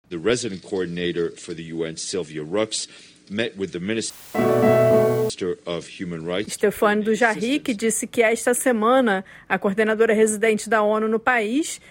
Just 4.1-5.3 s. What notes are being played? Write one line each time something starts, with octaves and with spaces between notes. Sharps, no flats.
B2 A3 E5
D5
B2 A3 E5
B2 A3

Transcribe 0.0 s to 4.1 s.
The resident coordinator for the UN, Sylvia Rooks,